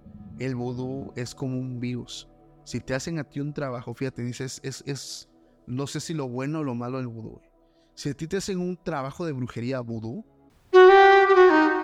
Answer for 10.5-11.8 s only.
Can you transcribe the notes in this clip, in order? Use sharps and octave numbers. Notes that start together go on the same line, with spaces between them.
F#4
G4
G4
F#4
D#4